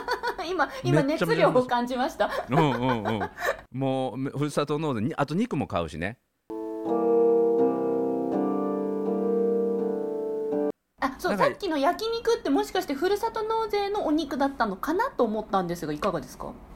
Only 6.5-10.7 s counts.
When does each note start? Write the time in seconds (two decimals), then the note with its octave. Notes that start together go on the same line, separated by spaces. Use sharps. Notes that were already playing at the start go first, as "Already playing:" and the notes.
Already playing: A3 E4 A4
6.85 E3 G3 A#3
7.58 C3 E3 A#3 E4
8.32 D3 G3 D4
9.05 G3 A#3 E4 G4
9.78 D3 A3 D4
10.52 D3 G3 D4 G4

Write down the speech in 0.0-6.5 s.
今今熱量を感じました。うんうんうん。もうふるさと納税にあと肉も買うしね。